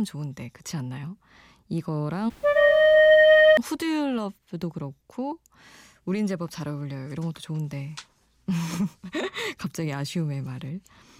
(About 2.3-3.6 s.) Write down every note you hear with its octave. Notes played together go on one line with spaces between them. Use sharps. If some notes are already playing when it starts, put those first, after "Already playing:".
D5
D#5